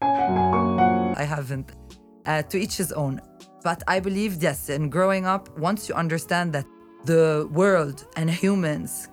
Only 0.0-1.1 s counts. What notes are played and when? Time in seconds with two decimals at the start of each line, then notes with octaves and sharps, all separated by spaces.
0.02 C#4 G#5
0.19 F#5
0.28 F#2
0.36 G#5
0.53 A#3 C#6
0.78 F3 F#5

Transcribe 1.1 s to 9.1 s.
I haven't Uh, to each his own. But I believe, yes, in growing up, once you understand that the world and humans